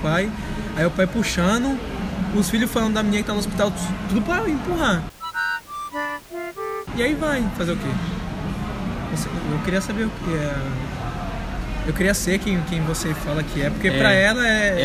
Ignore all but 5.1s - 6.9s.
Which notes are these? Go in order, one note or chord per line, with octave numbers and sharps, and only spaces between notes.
B5 E6
A#5 E6 F#6 G6
D6
D4 B5
F4 E5
G4 A4